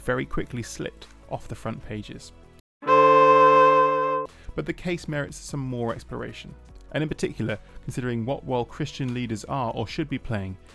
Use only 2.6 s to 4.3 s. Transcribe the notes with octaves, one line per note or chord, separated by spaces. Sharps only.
D3 C5